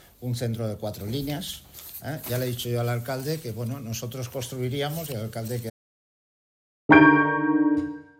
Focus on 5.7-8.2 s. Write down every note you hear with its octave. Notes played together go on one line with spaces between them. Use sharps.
D3 D#3 A#5 C#6 G6 D7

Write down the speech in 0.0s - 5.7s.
un centro de cuatro líneas. ¿eh? Ya le he dicho yo al alcalde que bueno, nosotros construiríamos y el alcalde que